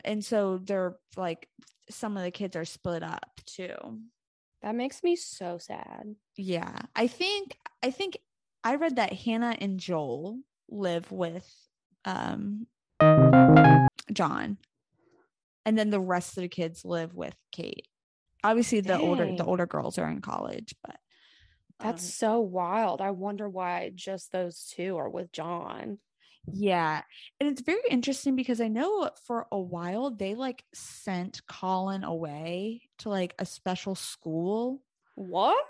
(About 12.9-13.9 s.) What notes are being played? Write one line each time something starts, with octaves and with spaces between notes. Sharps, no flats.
D#3 D#5
C3
C4 F5
D#3
F5
C3 G#5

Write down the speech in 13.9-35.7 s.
Jon. And then the rest of the kids live with Kate. Obviously the older the older girls are in college, but That's um, so wild. I wonder why just those two are with Jon. Yeah. And it's very interesting because I know for a while they like sent Colin away to like a special school, What?